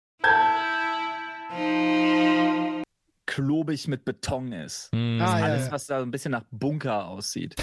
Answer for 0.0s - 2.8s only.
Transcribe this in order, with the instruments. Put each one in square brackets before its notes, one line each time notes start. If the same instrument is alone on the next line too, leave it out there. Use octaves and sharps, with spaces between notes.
[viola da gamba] E4 [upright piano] A5 G6 G#6
[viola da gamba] F3 D#4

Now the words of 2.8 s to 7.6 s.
klobig mit Beton ist. Mhm. Ah, ja, Alles, ja. was da so ein bisschen nach Bunker aussieht.